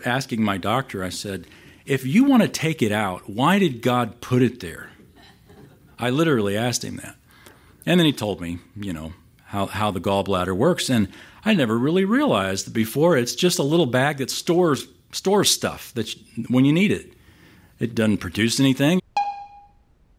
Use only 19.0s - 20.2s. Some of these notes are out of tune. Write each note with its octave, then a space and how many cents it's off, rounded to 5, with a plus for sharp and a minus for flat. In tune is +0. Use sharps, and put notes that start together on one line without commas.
G#5 -35